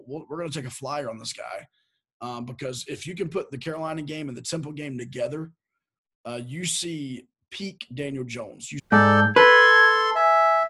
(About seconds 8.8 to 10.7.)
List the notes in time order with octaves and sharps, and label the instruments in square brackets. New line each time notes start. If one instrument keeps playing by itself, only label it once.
[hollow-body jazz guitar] G#2 [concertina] A4 D5 [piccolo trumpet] G6
[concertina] A4 C6 [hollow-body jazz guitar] B4 [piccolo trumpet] G#6
[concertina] E5 [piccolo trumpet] G#5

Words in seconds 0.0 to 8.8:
we are going to take a flyer on this guy um, because if you can put the Carolina game and the Temple game together, uh, you see peak Daniel Jones. You